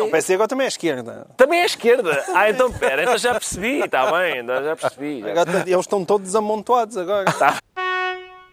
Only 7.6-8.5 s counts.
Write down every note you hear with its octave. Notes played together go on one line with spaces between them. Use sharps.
F#4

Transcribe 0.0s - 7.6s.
Não, O PSD agora também é esquerda. Também é esquerda. Ah, então pera, então já percebi, está bem, então já percebi. já. Agora, eles estão todos amontoados agora.